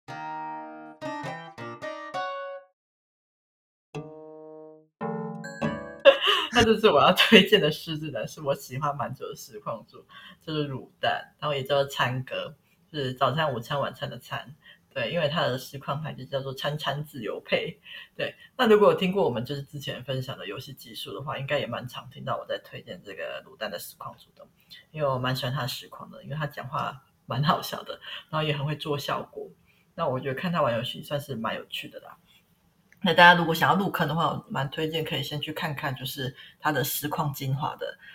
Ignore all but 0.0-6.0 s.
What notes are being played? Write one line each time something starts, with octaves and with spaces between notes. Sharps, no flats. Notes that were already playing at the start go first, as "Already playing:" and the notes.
D#3 A#3
D4 D#4
E3 C5 G5
A#2 D4
D4 D#4 D5
C#5 F#5
D3 D#3
D#3 F3 A3 A4
C#4 G6 G#6
D2 G2 D3 E3 C#5 D5 B5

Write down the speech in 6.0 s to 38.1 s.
那这是我要推荐的狮子男，是我喜欢蛮久的实况主，就是卤蛋，然后也叫做餐哥，是早餐、午餐、晚餐的餐。对，因为他的实况牌就叫做餐餐自由配。对，那如果有听过我们就是之前分享的游戏技术的话，应该也蛮常听到我在推荐这个卤蛋的实况主的，因为我蛮喜欢他的实况的，因为他讲话蛮好笑的，然后也很会做效果。那我觉得看他玩游戏算是蛮有趣的啦。那大家如果想要入坑的话，我蛮推荐可以先去看看，就是他的实况精华的。